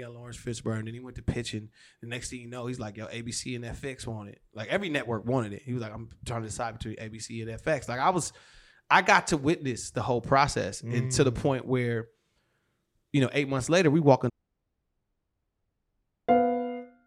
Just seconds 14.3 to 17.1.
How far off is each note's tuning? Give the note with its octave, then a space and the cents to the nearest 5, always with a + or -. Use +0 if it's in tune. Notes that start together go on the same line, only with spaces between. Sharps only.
B3 +0 C5 -20 F5 +0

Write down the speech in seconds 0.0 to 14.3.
got Laurence Fishburne, then he went to pitching. The next thing you know, he's like, "Yo, ABC and FX want it." Like every network wanted it. He was like, "I'm trying to decide between ABC and FX." Like I was, I got to witness the whole process, and to the mm. point where, you know, eight months later, we walking